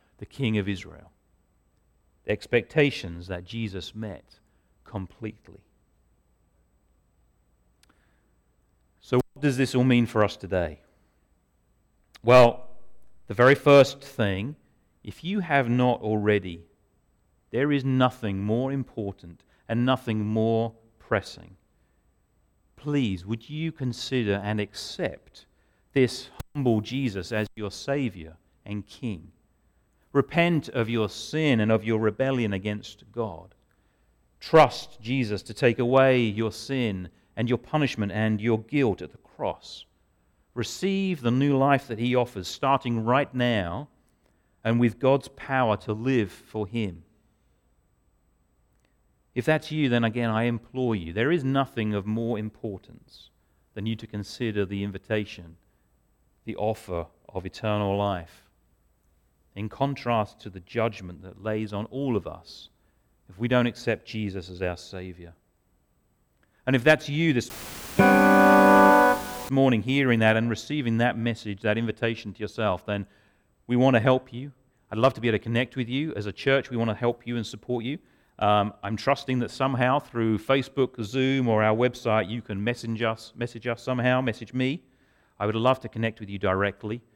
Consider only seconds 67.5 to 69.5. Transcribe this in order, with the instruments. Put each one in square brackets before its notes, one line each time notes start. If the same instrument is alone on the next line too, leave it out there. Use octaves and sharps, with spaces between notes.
[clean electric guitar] G3 C4 [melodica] B3 B4 C#5 [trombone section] D4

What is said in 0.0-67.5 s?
the King of Israel. The expectations that Jesus met completely. So, what does this all mean for us today? Well, the very first thing, if you have not already, there is nothing more important and nothing more pressing. Please, would you consider and accept this humble Jesus as your Savior and King? Repent of your sin and of your rebellion against God. Trust Jesus to take away your sin and your punishment and your guilt at the cross. Receive the new life that He offers, starting right now, and with God's power to live for Him. If that's you, then again, I implore you, there is nothing of more importance than you to consider the invitation, the offer of eternal life, in contrast to the judgment that lays on all of us if we don't accept Jesus as our Savior. And if that's you this